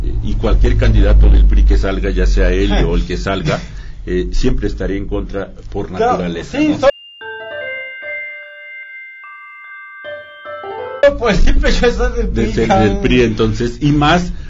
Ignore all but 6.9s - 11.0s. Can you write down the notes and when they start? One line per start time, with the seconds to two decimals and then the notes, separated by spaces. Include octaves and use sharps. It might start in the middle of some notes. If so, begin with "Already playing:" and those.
Already playing: F7
7.21 A4 G6
7.40 E5
7.51 D5
7.61 C5 C7
8.02 D5 C7
8.43 G6
8.83 C7
9.24 D6
9.64 G6
10.04 D5 G7
10.45 D5 E6
10.63 G4
10.70 A4
10.78 B4
10.86 C5 E6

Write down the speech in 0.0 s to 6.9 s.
y cualquier candidato del PRI que salga ya sea él o el que salga eh, siempre estaría en contra por naturaleza sí